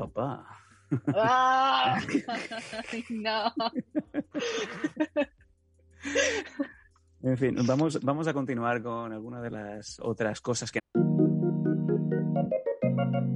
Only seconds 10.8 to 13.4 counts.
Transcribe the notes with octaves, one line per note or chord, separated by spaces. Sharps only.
D#3 F#3 A#3 F4
D#4 F#4
F4
D#4 F#4
F4 G#4
F#4 A#4
C#5 F5
C5 D#5
A#4 C#5
C3 F#3 A#3 C5 D#5
C#5 F5
C#5 F5